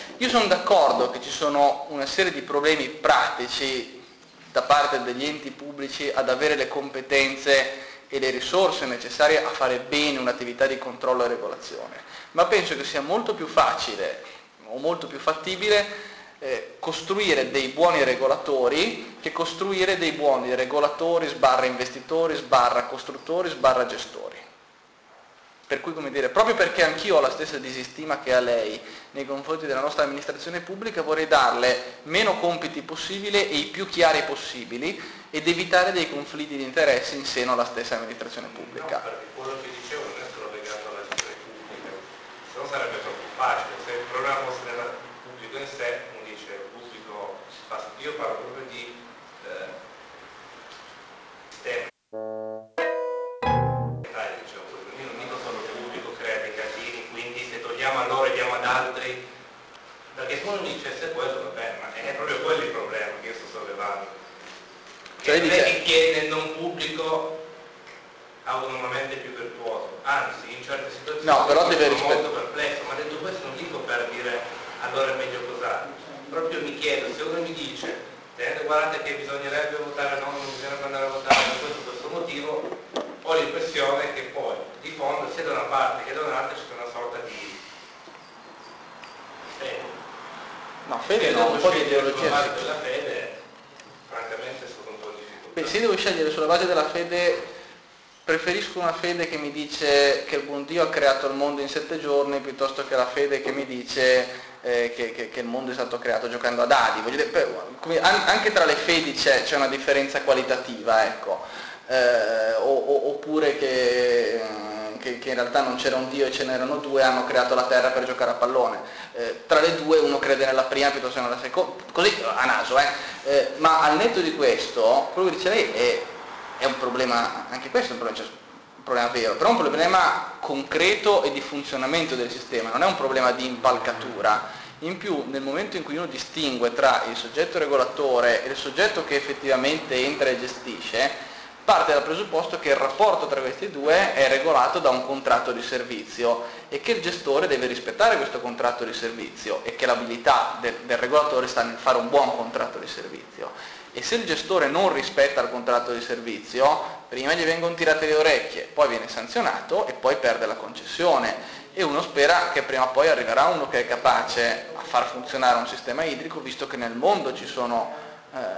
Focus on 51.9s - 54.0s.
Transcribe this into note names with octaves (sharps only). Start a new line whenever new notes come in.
A2
E4 B4 C5 D#5
D#2 B2 C4 B4 G#5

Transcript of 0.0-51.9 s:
io sono d'accordo che ci sono una serie di problemi pratici da parte degli enti pubblici ad avere le competenze e le risorse necessarie a fare bene un'attività di controllo e regolazione, ma penso che sia molto più facile o molto più fattibile eh, costruire dei buoni regolatori che costruire dei buoni regolatori sbarra investitori, sbarra costruttori, sbarra gestori. Per cui, come dire, proprio perché anch'io ho la stessa disistima che ha lei nei confronti della nostra amministrazione pubblica, vorrei darle meno compiti possibili e i più chiari possibili ed evitare dei conflitti di interesse in seno alla stessa amministrazione pubblica. No, perché quello che dicevo non è solo legato alla gestione pubblica, se no sarebbe troppo facile, se il problema fosse nel pubblico in sé, uno dice pubblico, io parlo proprio di eh, sistema